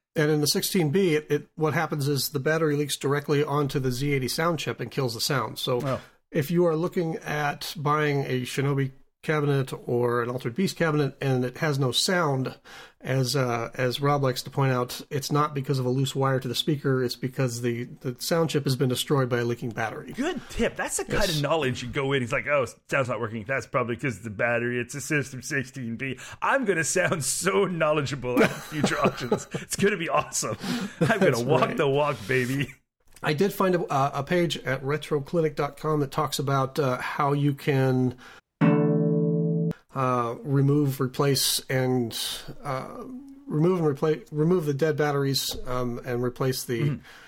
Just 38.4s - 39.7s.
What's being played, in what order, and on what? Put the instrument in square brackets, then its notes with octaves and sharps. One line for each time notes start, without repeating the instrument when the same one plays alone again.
[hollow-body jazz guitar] E2 D3 A3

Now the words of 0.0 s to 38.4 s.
And in the 16B, it, it what happens is the battery leaks directly onto the Z80 sound chip and kills the sound. So Oh. if you are looking at buying a Shinobi cabinet or an Altered Beast cabinet and it has no sound, as uh, as Rob likes to point out, it's not because of a loose wire to the speaker. It's because the, the sound chip has been destroyed by a leaking battery. Good tip. That's the kind of knowledge you go in. He's like, oh, sound's not working. That's probably because the battery. It's a System 16B. I'm going to sound so knowledgeable at future auctions. It's going to be awesome. I'm going to walk right. the walk, baby. I did find a, a page at retroclinic.com that talks about uh, how you can